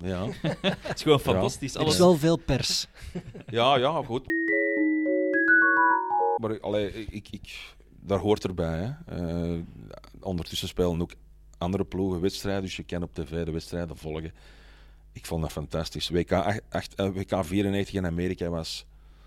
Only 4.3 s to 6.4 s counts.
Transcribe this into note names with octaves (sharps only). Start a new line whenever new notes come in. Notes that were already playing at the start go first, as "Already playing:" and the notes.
Already playing: E4 A#6
G#4 C#5 B6
D#4
F#4 C#5
E4 G#6
F#6
A#4 C#5 C#6
B5
F#4 A#5
G#5
A#4 C#5